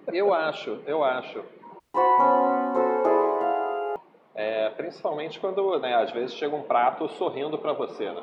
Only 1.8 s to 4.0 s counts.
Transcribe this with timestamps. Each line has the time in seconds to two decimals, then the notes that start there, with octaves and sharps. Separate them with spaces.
1.94 F#4 C5 A5 B5
2.18 B3 C#4 A5
2.75 F#4 A4 C5
3.04 E4 G#4 B4 D5
3.41 F5